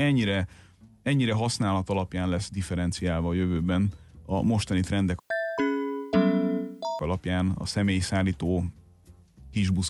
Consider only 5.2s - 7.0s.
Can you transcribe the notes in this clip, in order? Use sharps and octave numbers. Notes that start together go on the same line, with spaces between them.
E5 G6 A6
C#4 G#4 B5
F#3 G3 B3 C#4 A4 E5
E5 A#5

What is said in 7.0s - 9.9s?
alapján a személyszállító kisbusz